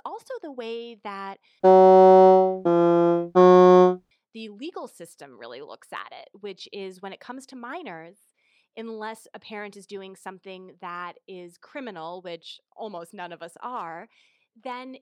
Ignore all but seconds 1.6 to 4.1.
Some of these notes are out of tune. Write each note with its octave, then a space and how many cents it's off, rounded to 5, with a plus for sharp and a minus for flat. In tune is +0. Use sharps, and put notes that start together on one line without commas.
F#3 +25
F3 -35
F#3 -30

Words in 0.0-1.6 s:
also the way that